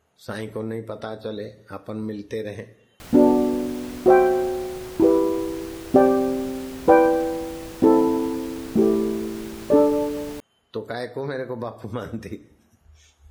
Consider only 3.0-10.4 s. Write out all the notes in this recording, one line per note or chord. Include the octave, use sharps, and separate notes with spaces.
B3 D4 F#4
F#4 C5 E5 G5
E4 G4 B4
C4 G4 D5 G5
E4 B4 D5 G5
C4 E4 A4
A3 E4 G4
D4 A4 D5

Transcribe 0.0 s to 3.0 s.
साईं को नहीं पता चले, अपन मिलते रहे।